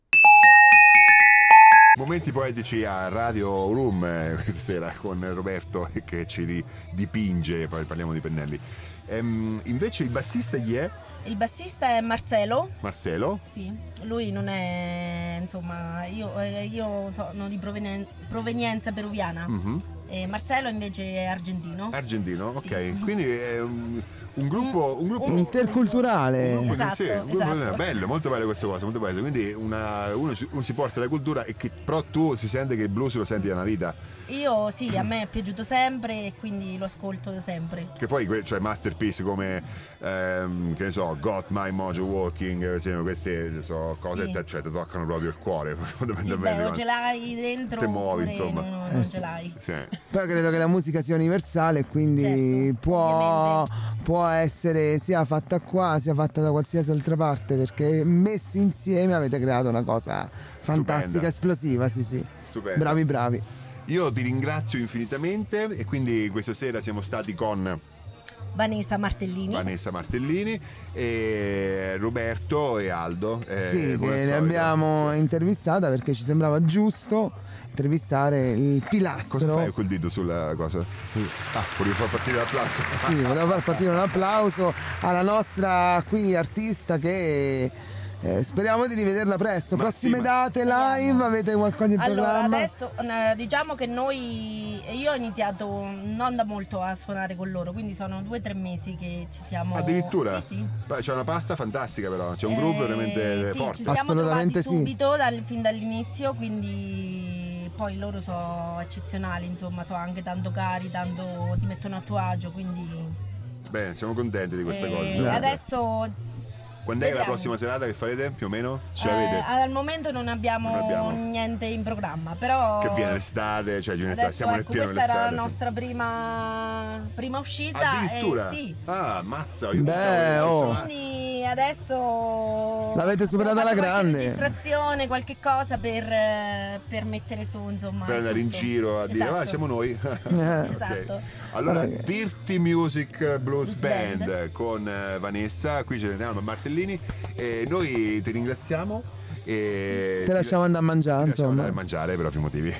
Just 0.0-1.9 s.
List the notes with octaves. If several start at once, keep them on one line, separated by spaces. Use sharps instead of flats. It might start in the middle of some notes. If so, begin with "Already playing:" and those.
E7
G#5
A#6
D#7
C#7
A6
B6
A5
G#6